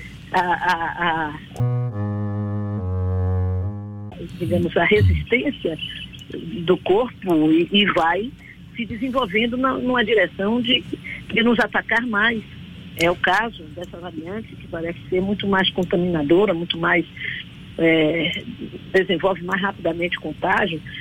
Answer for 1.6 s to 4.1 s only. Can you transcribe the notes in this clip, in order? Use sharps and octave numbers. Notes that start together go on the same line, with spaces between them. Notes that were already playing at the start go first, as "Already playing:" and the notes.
Already playing: B2
G#2
F#2
G#2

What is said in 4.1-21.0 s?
digamos, a resistência do corpo e, e vai se desenvolvendo na, numa direção de, de nos atacar mais. É o caso dessa variante que parece ser muito mais contaminadora, muito mais é, desenvolve mais rapidamente contágio.